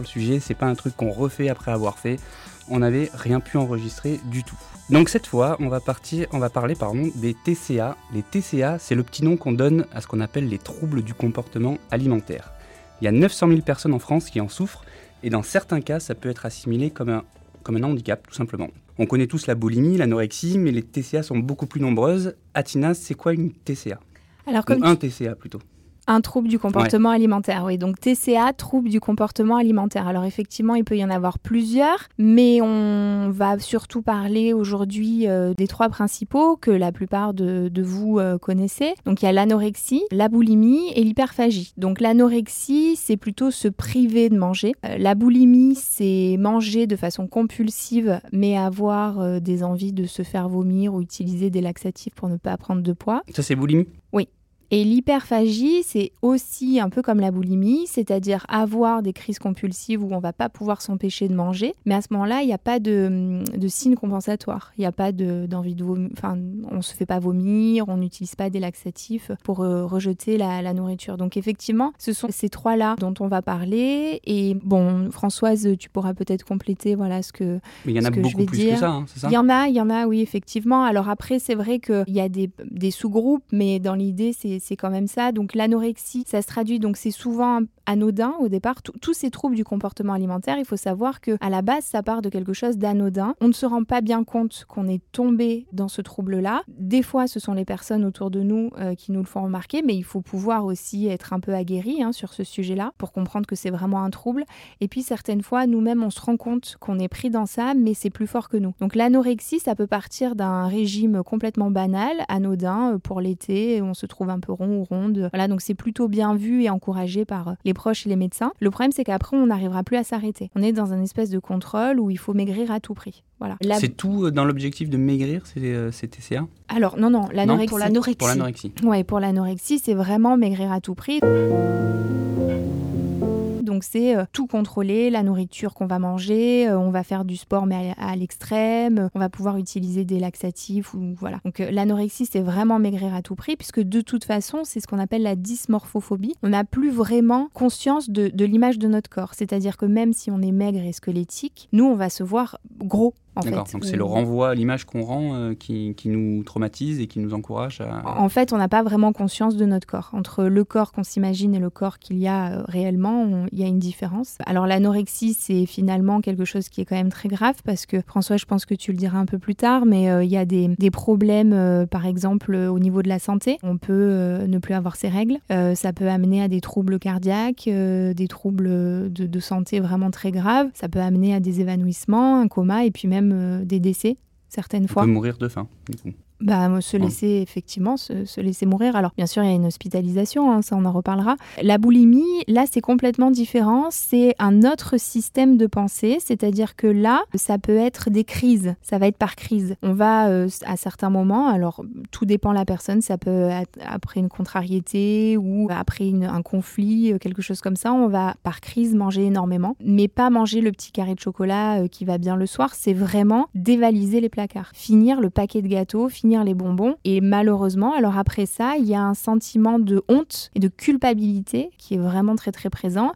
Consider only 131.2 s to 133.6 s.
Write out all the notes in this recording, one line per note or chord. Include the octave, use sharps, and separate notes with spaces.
A2 A#4
F3
A2
C4
F2 C5
C#3
F2
A3